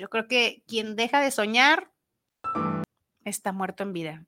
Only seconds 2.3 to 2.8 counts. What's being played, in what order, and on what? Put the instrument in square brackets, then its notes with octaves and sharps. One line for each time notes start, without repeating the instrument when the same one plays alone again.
[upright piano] E6
G2 E3 A3 D6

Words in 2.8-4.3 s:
está muerto en vida.